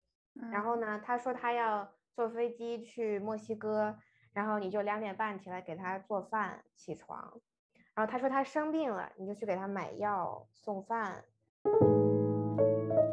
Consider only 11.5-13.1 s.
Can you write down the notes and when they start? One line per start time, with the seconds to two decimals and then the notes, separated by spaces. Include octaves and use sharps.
11.65 G#4
11.73 A4
11.80 A2 E3 G#3 D#4 G#4 B4
12.58 A4 C#5
12.90 E5
12.97 D#5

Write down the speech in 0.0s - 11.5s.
然后嗯呢，他说他要坐飞机去墨西哥，然后你就两点半起来给他做饭起床。然后他说他生病了，你就去给他买药送饭，